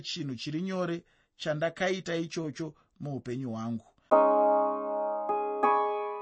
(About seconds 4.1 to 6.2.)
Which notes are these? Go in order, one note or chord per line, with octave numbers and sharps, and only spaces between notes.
G#3 C#4 D#4
G#4
G#4 D5 B5 C#6